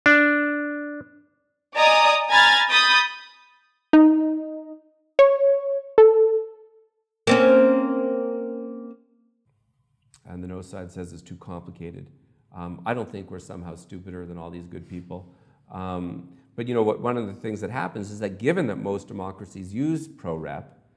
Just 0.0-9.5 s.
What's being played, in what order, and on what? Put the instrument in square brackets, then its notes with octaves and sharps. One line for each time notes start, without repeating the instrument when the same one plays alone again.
[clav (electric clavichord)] D4
[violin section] D5 D#5 G#5 A#5 D#6
G#5 A#5 B5 F6 G#6 A6
B5 D#6 G6 A6
[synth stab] D#4
C#5
A4
[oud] A#3 C4 C#4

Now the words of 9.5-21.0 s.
and the no side says it's too complicated. Um, I don't think we're somehow stupider than all these good people. Um, but you know what? One of the things that happens is that given that most democracies use ProRep,